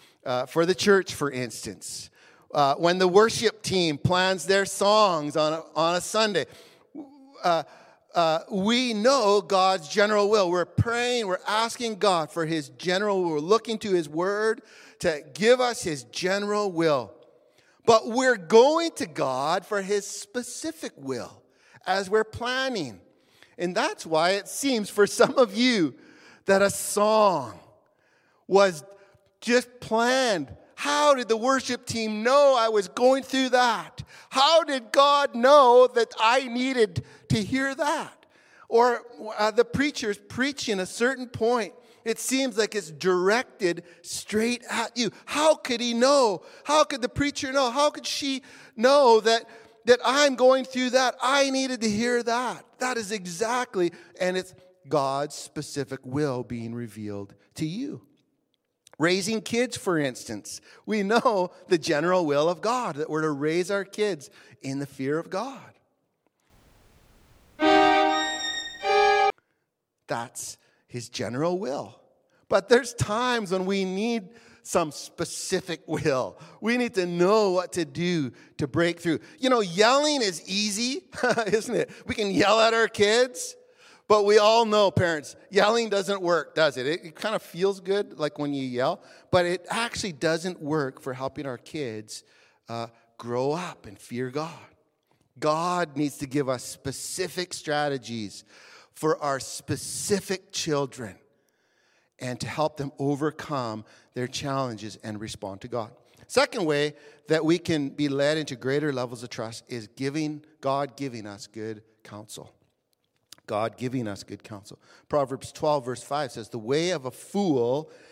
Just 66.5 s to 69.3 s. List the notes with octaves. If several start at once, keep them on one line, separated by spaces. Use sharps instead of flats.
D#4 G4 F#5
A#6
G#4 D5 G5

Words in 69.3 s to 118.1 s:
That's his general will. But there's times when we need some specific will. We need to know what to do to break through. You know, yelling is easy, isn't it? We can yell at our kids, but we all know, parents, yelling doesn't work, does it? It, it kind of feels good, like when you yell, but it actually doesn't work for helping our kids uh, grow up and fear God. God needs to give us specific strategies for our specific children and to help them overcome their challenges and respond to God. Second way that we can be led into greater levels of trust is giving God giving us good counsel. God giving us good counsel. Proverbs 12, verse 5 says, The way of a fool